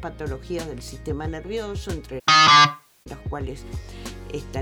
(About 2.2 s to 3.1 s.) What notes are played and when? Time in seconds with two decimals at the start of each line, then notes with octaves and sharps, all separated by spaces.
2.28 D#3
2.48 D3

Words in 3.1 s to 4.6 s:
las cuales está